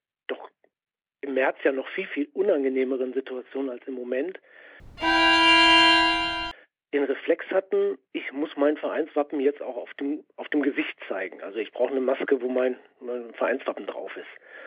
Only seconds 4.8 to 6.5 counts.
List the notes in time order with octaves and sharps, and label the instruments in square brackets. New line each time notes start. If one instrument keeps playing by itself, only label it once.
[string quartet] E4 [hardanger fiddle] F5 G5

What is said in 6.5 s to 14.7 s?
den Reflex hatten, ich muss mein Vereinswappen jetzt auch auf dem, auf dem Gesicht zeigen. Also ich brauche eine Maske, wo mein, mein Vereinswappen drauf ist.